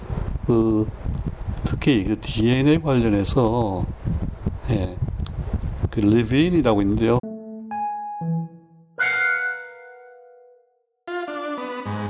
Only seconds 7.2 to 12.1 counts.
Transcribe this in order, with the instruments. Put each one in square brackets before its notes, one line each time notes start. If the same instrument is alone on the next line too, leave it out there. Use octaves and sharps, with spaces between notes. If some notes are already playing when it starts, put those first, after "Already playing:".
[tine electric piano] A3
G#5
E3
[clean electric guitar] A#4 B4 F5 F#5
[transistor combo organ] F4
D4
B3
G#2